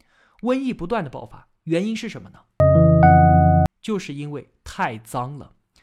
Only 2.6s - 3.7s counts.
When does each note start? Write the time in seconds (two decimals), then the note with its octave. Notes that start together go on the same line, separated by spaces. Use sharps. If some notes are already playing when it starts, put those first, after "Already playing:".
Already playing: F2 C#3 D#5
2.75 E3
3.03 F2 F#5
3.31 F2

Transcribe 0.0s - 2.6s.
瘟疫不断的爆发，原因是什么呢？